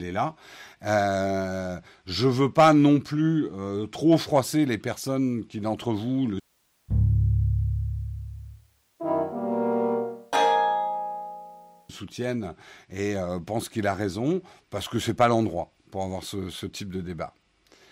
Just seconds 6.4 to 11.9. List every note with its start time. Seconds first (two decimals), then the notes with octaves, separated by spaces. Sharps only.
6.90 C#2 G#2 F3
9.02 F#2 D#3 E4
9.33 B2 G3 A#3
10.33 F3 G#3 A#3 G#4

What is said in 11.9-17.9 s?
soutiennent et euh, pensent qu'il a raison, parce que c'est pas l'endroit pour avoir ce, ce, type de débat.